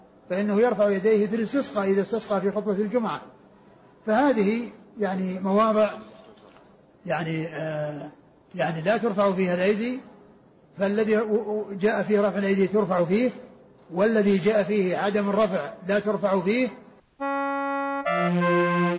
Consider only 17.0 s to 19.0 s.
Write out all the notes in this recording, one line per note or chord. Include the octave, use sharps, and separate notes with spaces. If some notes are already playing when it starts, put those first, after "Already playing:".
C#4
F3 D5 E5 F5
C5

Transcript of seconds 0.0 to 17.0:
فإنه يرفع يديه في الاستسقاء إذا استسقى في خطبة الجمعة. فهذه يعني مواضع يعني آه يعني لا ترفع فيها الأيدي فالذي جاء فيه رفع الأيدي ترفع فيه والذي جاء فيه عدم الرفع لا ترفع فيه